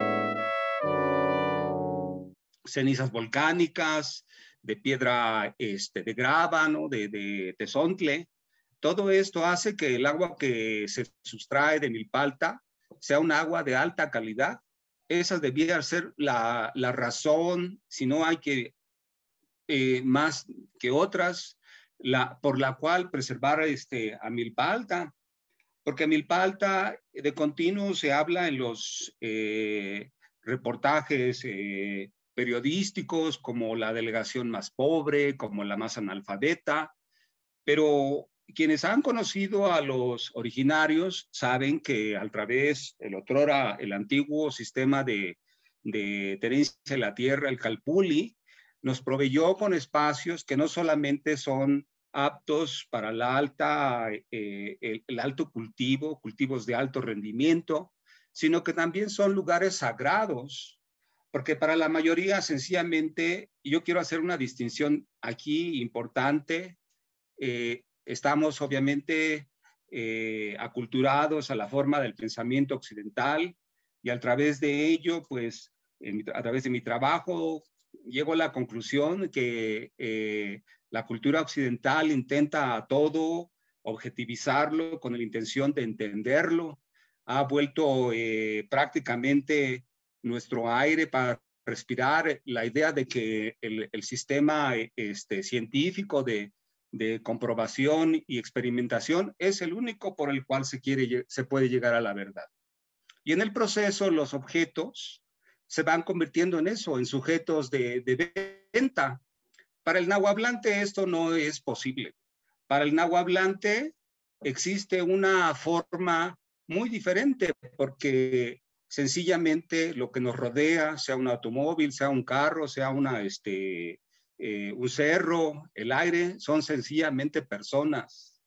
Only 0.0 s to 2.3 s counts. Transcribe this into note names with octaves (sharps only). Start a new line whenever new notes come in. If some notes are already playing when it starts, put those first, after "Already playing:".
Already playing: A2 G#3 B3 D4 C#5 E5
C#5 E5
F#2 D3 F#3 C#4 B4 D5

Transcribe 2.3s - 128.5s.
cenizas volcánicas, de piedra este, de grava, ¿no? de, de tesontle. Todo esto hace que el agua que se sustrae de Milpalta sea un agua de alta calidad esa debía ser la, razón, si no hay que eh, más que otras, la, por la cual preservar este, a Milpa Alta, porque Milpa Alta de continuo se habla en los eh, reportajes eh, periodísticos como la delegación más pobre, como la más analfabeta, pero quienes han conocido a los originarios saben que a través del otrora, el antiguo sistema de, de tenencia de la tierra, el Calpuli, nos proveyó con espacios que no solamente son aptos para la alta, eh, el, alto cultivo, cultivos de alto rendimiento, sino que también son lugares sagrados, porque para la mayoría sencillamente, yo quiero hacer una distinción aquí importante, eh, Estamos obviamente eh, aculturados a la forma del pensamiento occidental y a través de ello, pues a través de mi trabajo, llego a la conclusión que eh, la cultura occidental intenta a todo objetivizarlo con la intención de entenderlo, ha vuelto eh, prácticamente nuestro aire para respirar la idea de que el, el sistema este, científico de de comprobación y experimentación es el único por el cual se, quiere, se puede llegar a la verdad. Y en el proceso los objetos se van convirtiendo en eso, en sujetos de, venta. Para el nahuablante esto no es posible. Para el nahuablante existe una forma muy diferente porque sencillamente lo que nos rodea, sea un automóvil, sea un carro, sea una, este, eh, un cerro, el aire, son sencillamente personas.